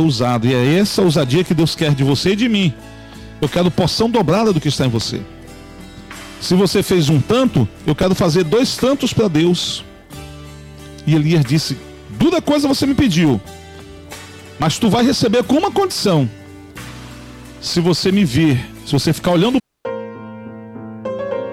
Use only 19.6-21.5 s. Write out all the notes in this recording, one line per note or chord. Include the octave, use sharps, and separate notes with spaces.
A2 A#4 C5
A2
A2
A2
G3 C5
C#5
C4 A#4 C5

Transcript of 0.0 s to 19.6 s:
ousado, e é essa ousadia que Deus quer de você e de mim. Eu quero porção dobrada do que está em você. Se você fez um tanto, eu quero fazer dois tantos para Deus. E Elias disse: Dura coisa você me pediu, mas tu vai receber com uma condição. Se você me ver, se você ficar olhando